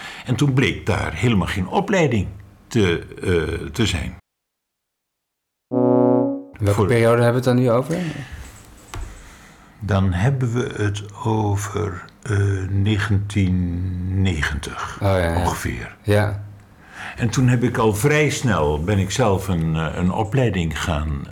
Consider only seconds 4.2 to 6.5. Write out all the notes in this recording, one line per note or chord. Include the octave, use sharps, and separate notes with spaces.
B2 C#4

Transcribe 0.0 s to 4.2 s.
En toen bleek daar helemaal geen opleiding te, eh, te zijn.